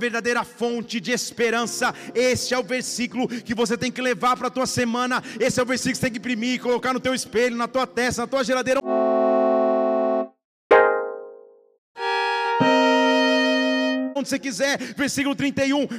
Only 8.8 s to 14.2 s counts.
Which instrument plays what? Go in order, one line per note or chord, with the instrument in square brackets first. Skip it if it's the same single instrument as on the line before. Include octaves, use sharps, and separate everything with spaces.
[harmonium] A3 C4 F#4
[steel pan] G#4 A#4 C5 D#5 G5 G#5
[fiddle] G4 G#5 [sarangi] A#4
[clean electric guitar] C4 [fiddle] D#5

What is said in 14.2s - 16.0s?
onde você quiser. Versículo 31.